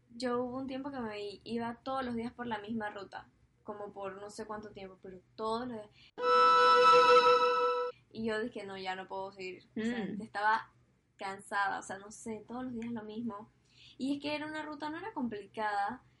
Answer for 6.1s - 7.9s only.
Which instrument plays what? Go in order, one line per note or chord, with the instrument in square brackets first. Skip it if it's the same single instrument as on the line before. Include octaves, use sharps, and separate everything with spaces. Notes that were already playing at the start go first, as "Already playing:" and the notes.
[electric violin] B4 E6